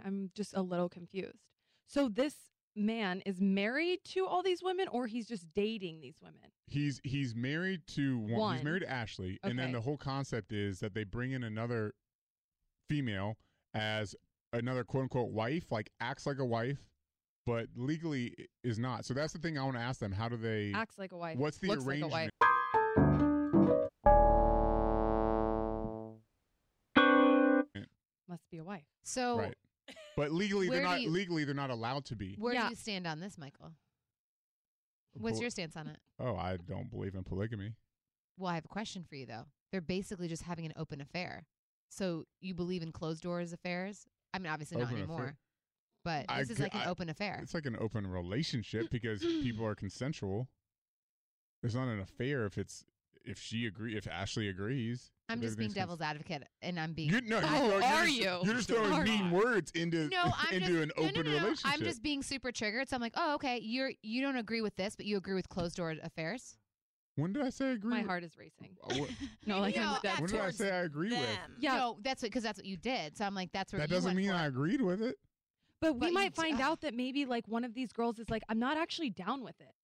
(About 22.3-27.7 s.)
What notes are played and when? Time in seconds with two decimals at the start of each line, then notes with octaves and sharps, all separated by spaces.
22.41 B5 C6 D6 D#6 G6 G#6
22.74 A4 A5
22.96 G1 D2
23.19 D4
23.53 G1 G2 E3
23.67 B4 C#5 D#5
24.06 D#1 A2 D5 G#5
26.97 C4 D4 B4 C5 C#6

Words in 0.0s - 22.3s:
I'm just a little confused. So this man is married to all these women, or he's just dating these women? He's he's married to one. He's married to Ashley, and then the whole concept is that they bring in another female as another quote unquote wife, like acts like a wife, but legally is not. So that's the thing I want to ask them. How do they? Acts like a wife. what's the looks like a arrangement?